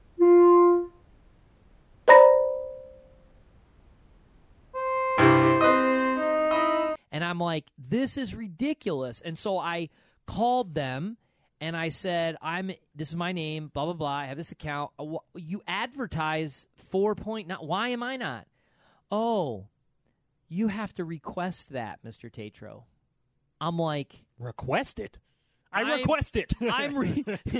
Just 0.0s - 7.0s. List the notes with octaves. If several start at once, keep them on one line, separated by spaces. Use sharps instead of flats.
F4
B4 C5 D5 A#5 B5 A#6
C5
C2 G2 E4 G4
C4 B4 D#5
D#4
E4 D#5